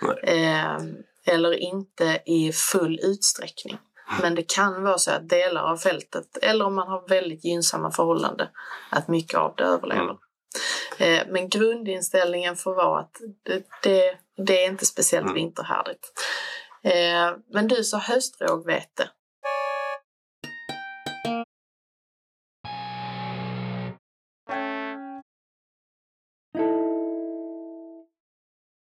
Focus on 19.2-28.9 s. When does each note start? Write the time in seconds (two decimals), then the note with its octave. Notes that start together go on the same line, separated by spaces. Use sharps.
19.44 C#5 D5 G#5
20.44 A#5
20.69 G5
21.06 G5
21.25 A#3
22.65 B1 G#5
24.49 A3 C#4 G5 G#6
26.55 D#4 E4 A4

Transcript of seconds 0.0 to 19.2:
Eh, eller inte i full utsträckning. Men det kan vara så att delar av fältet, eller om man har väldigt gynnsamma förhållanden, att mycket av det överlever. Mm. Eh, men grundinställningen får vara att det, det, det är inte speciellt mm. vinterhärdigt. Eh, men du sa höstrågvete.